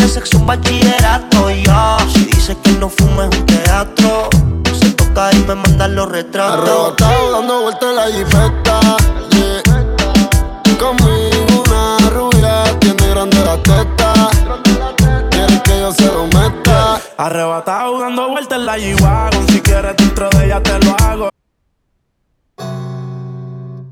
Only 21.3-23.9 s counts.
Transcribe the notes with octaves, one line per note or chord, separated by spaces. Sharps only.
F#2 C3 E5 F#5